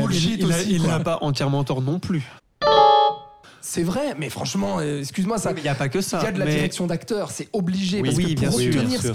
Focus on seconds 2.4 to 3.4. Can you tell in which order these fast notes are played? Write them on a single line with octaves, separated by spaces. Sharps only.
D5 A4 C#5 G#4